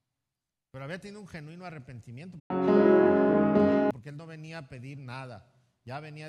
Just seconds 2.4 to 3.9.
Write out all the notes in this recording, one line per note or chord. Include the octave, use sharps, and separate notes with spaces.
C#3 F#3
G#3
F#3 C#4 E4
F#2
D#3 G#3
F#2 G#3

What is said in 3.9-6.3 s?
porque él no venía a pedir nada ya venía